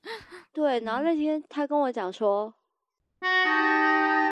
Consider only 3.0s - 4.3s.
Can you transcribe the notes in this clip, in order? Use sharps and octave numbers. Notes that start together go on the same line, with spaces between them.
F#4
D#4 G4 G5 A5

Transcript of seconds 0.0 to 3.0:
对，然后那天他跟我讲说，